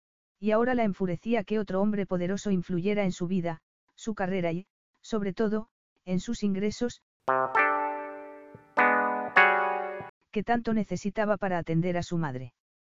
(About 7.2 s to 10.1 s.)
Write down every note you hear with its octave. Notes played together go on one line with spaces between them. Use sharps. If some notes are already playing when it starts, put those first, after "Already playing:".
C3
D4 G4 A4
G#3 B3 D4
G3 F#4 G#4 C#5 F#5